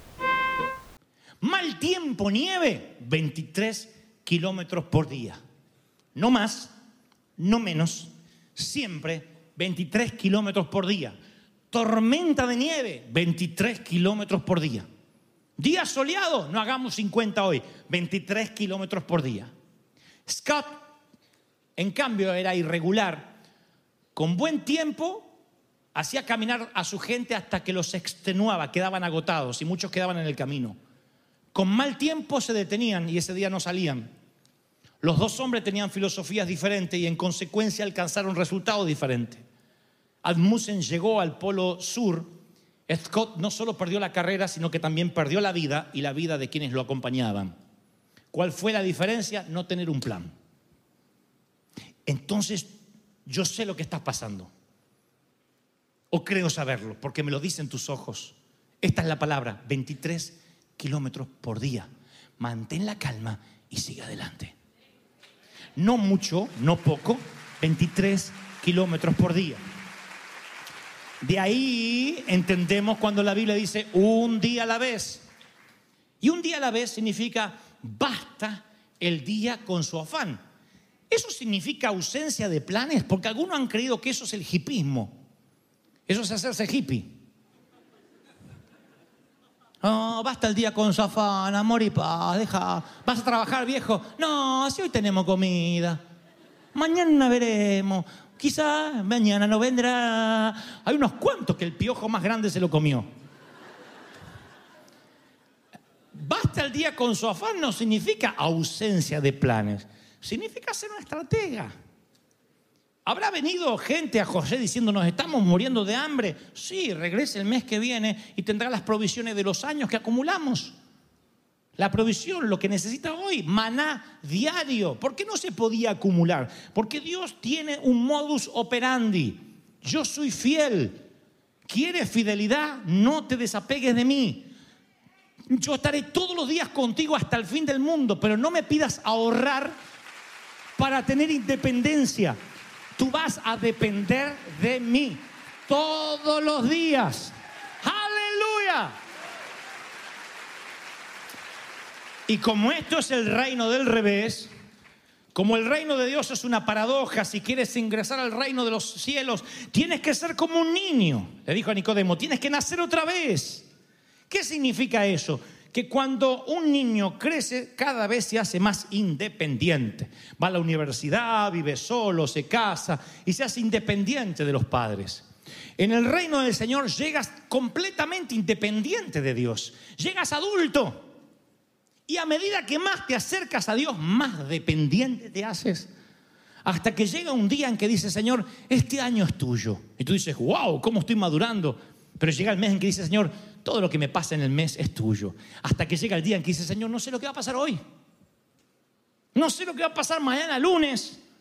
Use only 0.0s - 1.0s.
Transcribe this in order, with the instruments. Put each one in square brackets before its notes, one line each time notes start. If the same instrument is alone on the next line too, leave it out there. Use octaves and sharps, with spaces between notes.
[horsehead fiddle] C5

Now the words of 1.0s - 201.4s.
Mal tiempo, nieve, 23 kilómetros por día. No más, no menos, siempre 23 kilómetros por día. Tormenta de nieve, 23 kilómetros por día. Día soleado, no hagamos 50 hoy, 23 kilómetros por día. Scott, en cambio, era irregular. Con buen tiempo, hacía caminar a su gente hasta que los extenuaba, quedaban agotados y muchos quedaban en el camino. Con mal tiempo se detenían y ese día no salían. Los dos hombres tenían filosofías diferentes y en consecuencia alcanzaron resultados diferentes. Admussen llegó al Polo Sur. Scott no solo perdió la carrera, sino que también perdió la vida y la vida de quienes lo acompañaban. ¿Cuál fue la diferencia? No tener un plan. Entonces, yo sé lo que está pasando. O creo saberlo, porque me lo dicen tus ojos. Esta es la palabra, 23 kilómetros por día. Mantén la calma y sigue adelante. No mucho, no poco, 23 kilómetros por día. De ahí entendemos cuando la Biblia dice un día a la vez. Y un día a la vez significa basta el día con su afán. Eso significa ausencia de planes, porque algunos han creído que eso es el hipismo. Eso es hacerse hippie. Oh, basta el día con su afán, amor y paz, deja. ¿Vas a trabajar, viejo? No, si hoy tenemos comida. Mañana veremos. Quizá mañana no vendrá. Hay unos cuantos que el piojo más grande se lo comió. Basta el día con su afán no significa ausencia de planes, significa ser una estratega. ¿Habrá venido gente a José diciendo nos estamos muriendo de hambre? Sí, regrese el mes que viene y tendrá las provisiones de los años que acumulamos. La provisión, lo que necesita hoy, maná diario. ¿Por qué no se podía acumular? Porque Dios tiene un modus operandi. Yo soy fiel. ¿Quieres fidelidad? No te desapegues de mí. Yo estaré todos los días contigo hasta el fin del mundo, pero no me pidas ahorrar para tener independencia. Tú vas a depender de mí todos los días. Aleluya. Y como esto es el reino del revés, como el reino de Dios es una paradoja, si quieres ingresar al reino de los cielos, tienes que ser como un niño. Le dijo a Nicodemo, tienes que nacer otra vez. ¿Qué significa eso? Que cuando un niño crece, cada vez se hace más independiente. Va a la universidad, vive solo, se casa y se hace independiente de los padres. En el reino del Señor llegas completamente independiente de Dios. Llegas adulto. Y a medida que más te acercas a Dios, más dependiente te haces. Hasta que llega un día en que dice, Señor, este año es tuyo. Y tú dices, wow, ¿cómo estoy madurando? Pero llega el mes en que dice, Señor, todo lo que me pasa en el mes es tuyo. Hasta que llega el día en que dice, Señor, no sé lo que va a pasar hoy. No sé lo que va a pasar mañana lunes.